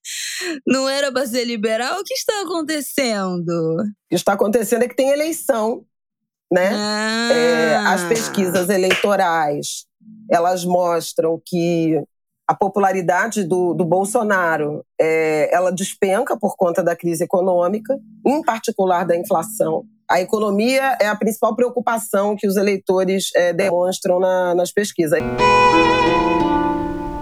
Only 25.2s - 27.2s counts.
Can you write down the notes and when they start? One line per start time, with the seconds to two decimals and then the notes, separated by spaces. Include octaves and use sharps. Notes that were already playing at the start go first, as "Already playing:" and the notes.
Already playing: B2 A#3
25.39 G#3 B4
25.72 E4
26.06 F3
26.40 D4